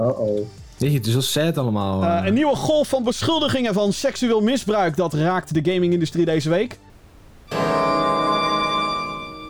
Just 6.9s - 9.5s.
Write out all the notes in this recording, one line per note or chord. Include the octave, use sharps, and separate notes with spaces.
B1 E2 D#3 E3 F#3 G#3 C#4 D6